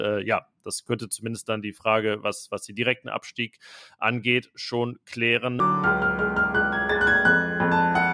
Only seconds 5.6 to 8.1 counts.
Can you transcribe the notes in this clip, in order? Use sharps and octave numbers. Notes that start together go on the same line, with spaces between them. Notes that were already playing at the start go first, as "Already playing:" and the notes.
Already playing: D3 F#3 D6
C#2 F6
F6
G#3 F6
F6
C#2 F#6
G#6
G#3 A6
F#6
G#6
F2 F#6
F2
A5
F#5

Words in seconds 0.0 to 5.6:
Äh, ja, das könnte zumindest dann die Frage, was, was den direkten Abstieg angeht, schon klären.